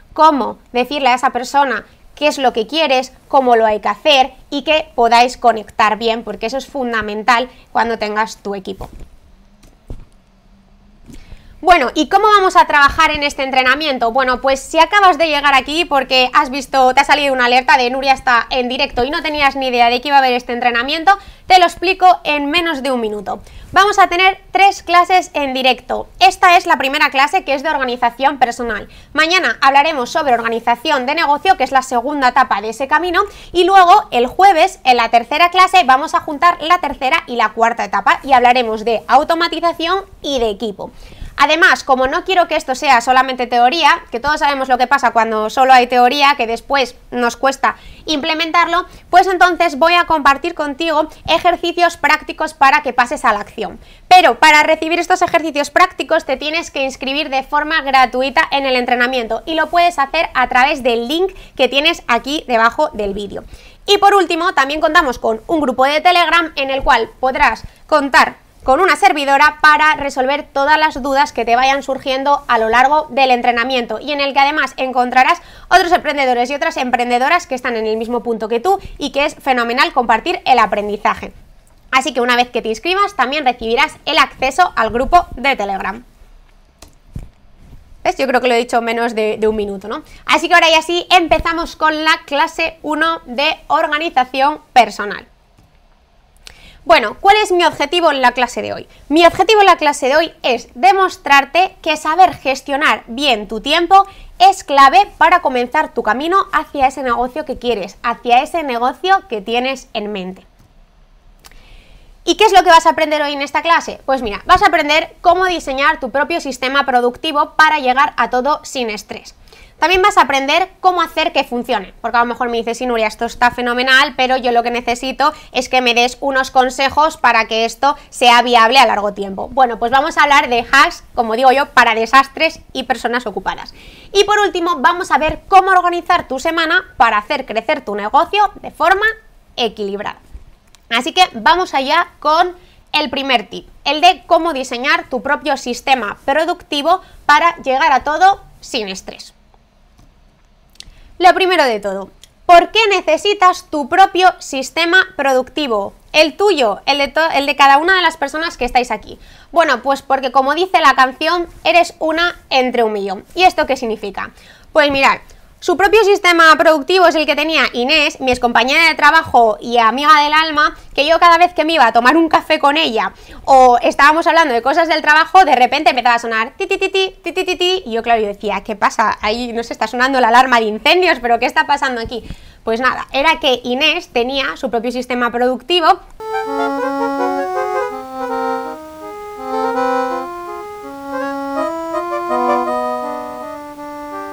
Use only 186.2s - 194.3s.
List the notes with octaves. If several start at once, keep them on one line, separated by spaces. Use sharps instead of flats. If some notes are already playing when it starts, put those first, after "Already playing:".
Already playing: A4
G5
C#4
F5
B4
C#4 C5
A#4
F#4 B4
C#5
G#4 C5
C5
B4
C4
B4
C4 A#4
D#4
G#4
C4
A4
A#4
C4 B4
F4
G#4
C#4
C5
C#4 C#5
E4 D#5
F4 D#5
D5
B3 D#5
D5
B3 D#5
D4
D4
D4
G4